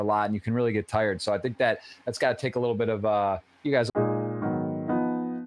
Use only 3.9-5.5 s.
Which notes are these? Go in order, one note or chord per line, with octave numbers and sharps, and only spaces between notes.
A#2 G#3 D#4 G#4
G#2 D#3 F#3 B3
F3 B3 D#4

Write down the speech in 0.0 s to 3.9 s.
lot, and you can really get tired. So I think that that's got to take a little bit of uh you guys